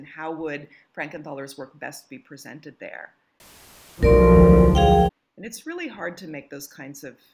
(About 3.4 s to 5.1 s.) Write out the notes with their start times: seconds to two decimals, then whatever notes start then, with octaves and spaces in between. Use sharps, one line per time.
4.03 B1 F3 D#4 A#4 D5 C6
4.36 D2 E4
4.75 G#4 F5 G5